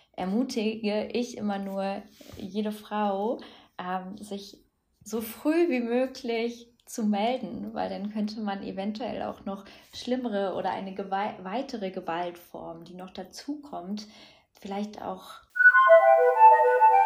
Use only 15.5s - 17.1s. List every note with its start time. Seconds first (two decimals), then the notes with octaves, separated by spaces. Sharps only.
15.56 F#6
15.73 C6
15.88 E5
16.01 G5
16.18 B4
16.35 A5
16.50 D#5
16.63 B4
16.78 A5
16.90 G5